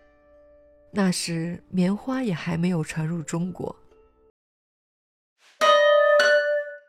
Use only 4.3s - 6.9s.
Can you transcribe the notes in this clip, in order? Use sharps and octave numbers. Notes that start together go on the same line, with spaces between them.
D5 D#5 B5
F#6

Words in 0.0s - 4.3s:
那时棉花也还没有传入中国。